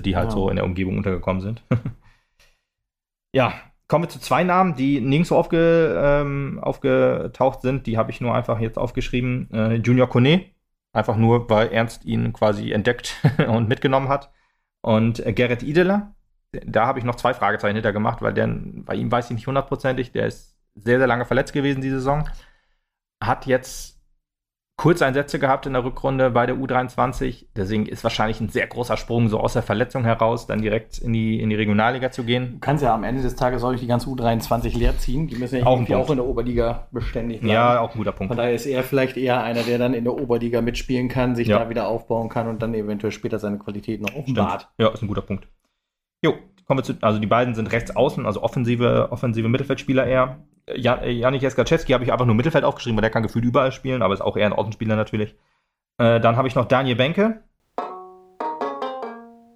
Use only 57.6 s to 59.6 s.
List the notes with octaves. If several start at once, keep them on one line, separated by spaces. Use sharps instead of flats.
F#3 F#4
D#3 D#4
C#3 C#4
C4
A#3